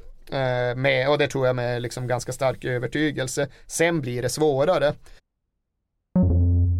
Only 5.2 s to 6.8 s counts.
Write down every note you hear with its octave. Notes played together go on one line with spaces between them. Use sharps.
F#3
F#2
F2